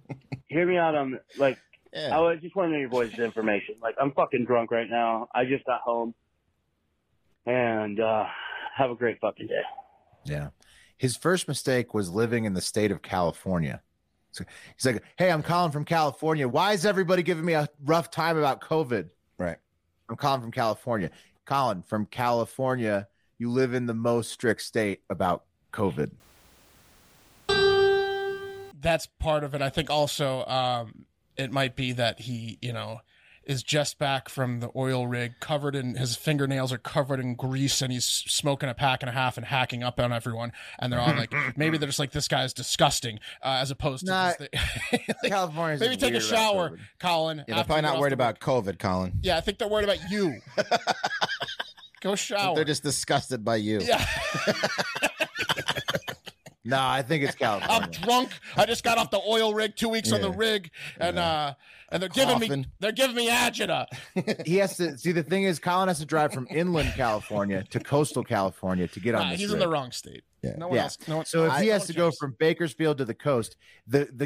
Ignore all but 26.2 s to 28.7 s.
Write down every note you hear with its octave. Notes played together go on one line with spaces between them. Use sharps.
G4